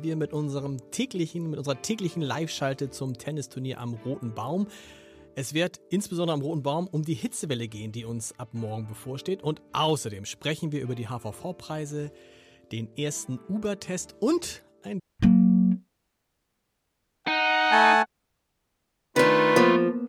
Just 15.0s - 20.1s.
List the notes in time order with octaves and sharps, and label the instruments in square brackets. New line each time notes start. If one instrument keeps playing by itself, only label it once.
[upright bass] F#3 A#3
[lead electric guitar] D#4 [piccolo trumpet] F#5
[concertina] A3 G#5 A5
[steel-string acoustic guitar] D#3 D4 [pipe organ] A3 F4 [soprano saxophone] B4
[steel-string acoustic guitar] F3 [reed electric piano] A#3 B3